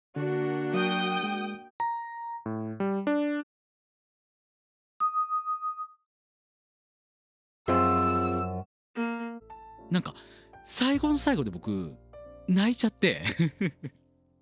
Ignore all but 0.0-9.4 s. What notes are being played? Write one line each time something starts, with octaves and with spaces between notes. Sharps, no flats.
D3 A#3 D4 F#4
F#3 G5 D#6 G6
G#3
A#5
A2
G3
D4
D#6
F#2 F3 C4 F4 G#4 E6
A#3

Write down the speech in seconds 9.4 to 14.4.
なんか最後の最後で僕泣いちゃって